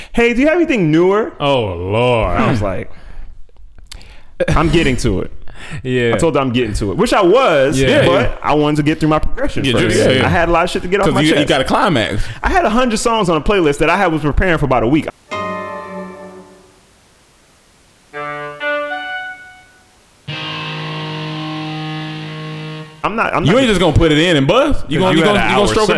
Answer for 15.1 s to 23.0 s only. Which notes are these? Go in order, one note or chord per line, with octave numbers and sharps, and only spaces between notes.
G2 F#3 G#3 A4 D5 D#5 C6 C7
D3
D4
F#5
D#3 C5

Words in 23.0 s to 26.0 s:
I'm not. I'm You not. ain't just gonna put it in and buzz. You gonna you had gonna, an you gonna stroke set.